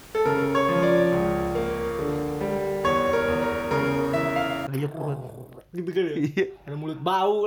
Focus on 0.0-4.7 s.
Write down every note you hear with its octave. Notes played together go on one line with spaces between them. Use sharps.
A4
C#3 A#4
C#5
F3
D5
C#2
A#3
D3
G3
E2 C#5
A#4
E2
A#4
C#3 A#4
E3 E5
F5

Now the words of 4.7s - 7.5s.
keriuk. Gitu kan ya Iya. Ada mulut bau